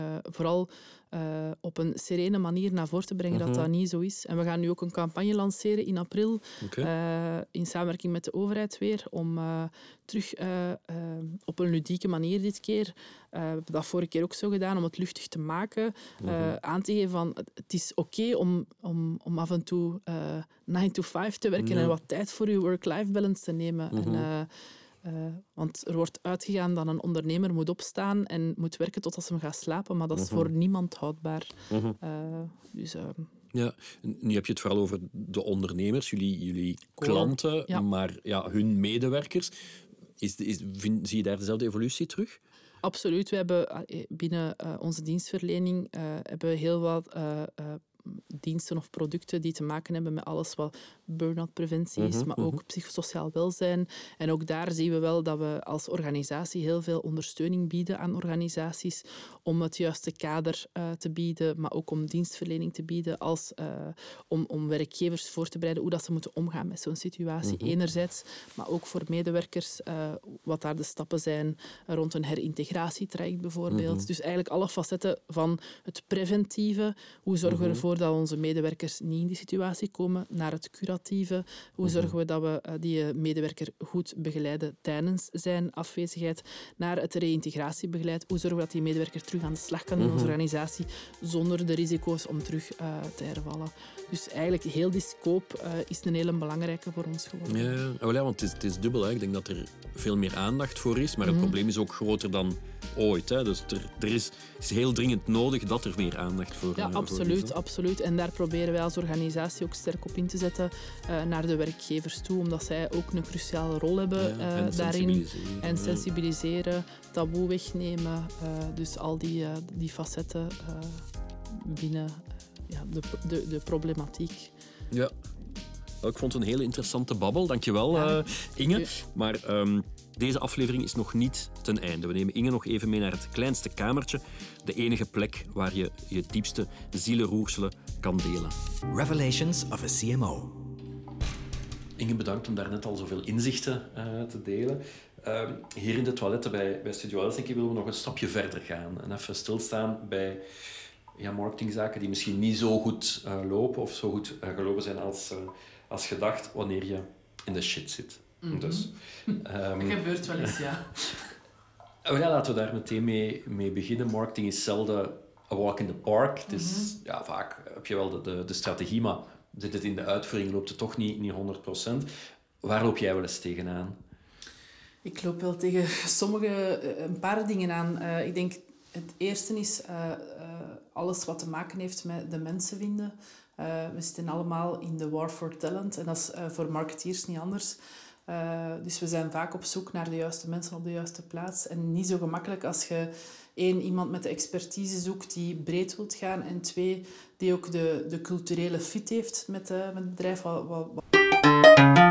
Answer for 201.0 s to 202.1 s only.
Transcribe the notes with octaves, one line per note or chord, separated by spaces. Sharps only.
G4
G5
D3
D#5
C#3
F3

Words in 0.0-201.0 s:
vooral uh, op een serene manier naar voren te brengen uh -huh. dat dat niet zo is. En we gaan nu ook een campagne lanceren in april, okay. uh, in samenwerking met de overheid weer, om uh, terug op een ludieke manier dit keer, we hebben dat vorige keer ook zo gedaan, om het luchtig te maken, -huh. aan te geven van het is oké okay om, om, om af en toe 9 to 5 te werken en wat tijd voor je work-life balance te nemen. Mhm. En, uh, want er wordt uitgegaan dat een ondernemer moet opstaan en moet werken tot als hij gaat slapen, maar dat is Mhm. voor niemand houdbaar. Mhm. Uh, dus, uh, Ja, nu heb je het vooral over de ondernemers, jullie, jullie klanten, ja. maar ja, hun medewerkers. Is, is, vind, zie je daar dezelfde evolutie terug? absoluut. We hebben eh, binnen onze dienstverlening hebben we heel wat diensten of producten die te maken hebben met alles wat burn-out preventie is, Mhm, maar ook psychosociaal welzijn. En ook daar zien we wel dat we als organisatie heel veel ondersteuning bieden aan organisaties om het juiste kader eh, te bieden, maar ook om dienstverlening te bieden, als, eh, om, om werkgevers voor te bereiden hoe dat ze moeten omgaan met zo'n situatie. Enerzijds, maar ook voor medewerkers, eh, wat daar de stappen zijn rond een herintegratietraject bijvoorbeeld. Dus eigenlijk alle facetten van het preventieve. Hoe zorgen we ervoor dat onze medewerkers niet in die situatie komen? Naar het curatieve. Hoe zorgen we dat we eh, die eh, medewerker goed begeleiden tijdens zijn afwezigheid? Naar het reïntegratiebegeleid. Hoe zorgen we dat die medewerker terug aan de slag kan in onze organisatie zonder de risico's om terug eh, te hervallen? Dus eigenlijk heel die scope is een hele belangrijke voor ons geworden. Ja, ja. Ja, want het is, het is dubbel. Hè. Ik denk dat er veel meer aandacht voor is, Mhm. maar het probleem is ook groter dan ooit. Hè. Dus er, er is, is heel dringend nodig dat er meer aandacht voor, Ja, eh, voor absoluut, is. hè. absoluut. En daar proberen wij als organisatie ook sterk op in te zetten eh, naar de werkgevers toe, omdat zij ook een cruciale rol hebben Ja, eh, en daarin. sensibiliseren, En sensibiliseren, taboe wegnemen. eh, dus al die, die facetten binnen ja, de, de, de problematiek. Ja. Wel, Ik vond het een hele interessante babbel. Dankjewel, eh Inge. Maar ehm, deze aflevering is nog niet ten einde. We nemen Inge nog even mee naar het kleinste kamertje. De enige plek waar je je diepste zielenroerselen kan delen. Revelations of a CMO. Inge, bedankt om daar net al zoveel inzichten eh, te delen. Ehm, hier in de toiletten bij, bij Studio Els, denk ik, willen we nog een stapje verder gaan. En even stilstaan bij ja, marketingzaken die misschien niet zo goed eh, lopen of zo goed eh, gelopen zijn als, als gedacht wanneer je in de shit zit. Dus, ehm, gebeurt wel eens, ja. Oh ja, laten we daar meteen mee, mee beginnen. Marketing is zelden a walk in the park. Is, ja, vaak heb je wel de, de, de strategie, maar zit het in de uitvoering, loopt het toch niet, niet 100%. Waar loop jij wel eens tegenaan? Ik loop wel tegen sommige, eh, een paar dingen aan. Eh, ik denk, het eerste is eh, alles wat te maken heeft met de mensen vinden. We zitten allemaal in de war for talent en dat is voor marketeers niet anders. Eh, dus we zijn vaak op zoek naar de juiste mensen op de juiste plaats. En niet zo gemakkelijk als je één, iemand met de expertise zoekt die breed wilt gaan. En twee, die ook de, de culturele fit heeft met, eh, met het bedrijf, wat, wat, we